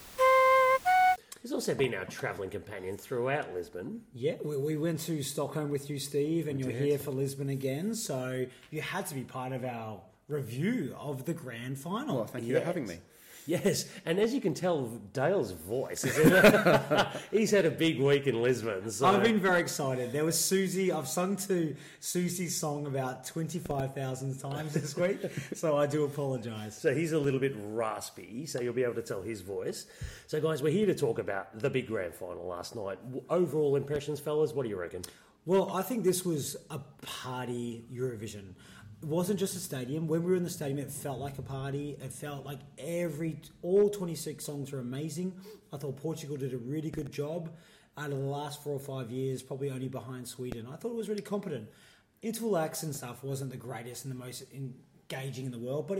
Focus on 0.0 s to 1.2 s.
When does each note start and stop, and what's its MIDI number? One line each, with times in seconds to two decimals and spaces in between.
0.19 0.76 72
0.85 1.11 78